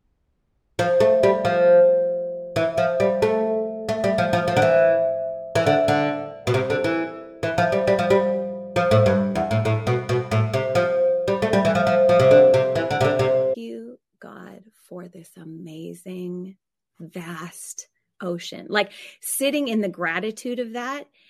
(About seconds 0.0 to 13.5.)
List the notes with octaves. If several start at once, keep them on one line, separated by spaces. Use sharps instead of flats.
F3
A3
G3
F3
E3
F3
G3
A3
A3
G3
F3
F3
F3
D3
E3
E3
D3
D3
B2
C3
D3
E3
E3
F3
G3
G3
F3
G3
F3
A2
G2
E2
A2
A2
B2
B2
A2
C3
F3
G3
A3
G3
E3
F3
F3
F3
C3
D3
C3
E3
D3
C3
D3
C3